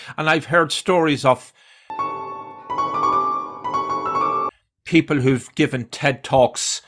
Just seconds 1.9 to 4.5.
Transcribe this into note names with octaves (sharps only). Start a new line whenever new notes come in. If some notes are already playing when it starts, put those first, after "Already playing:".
Already playing: A5
C#6
B5
C#6
D6
C#6
D6
B5
C#6
C#6
E6
C#6
D6